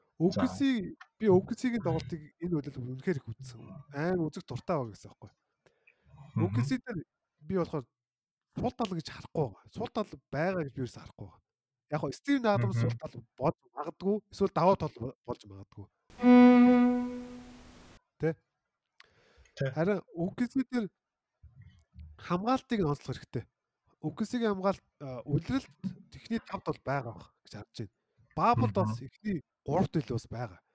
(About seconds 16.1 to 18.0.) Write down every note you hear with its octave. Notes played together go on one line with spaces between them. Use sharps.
B3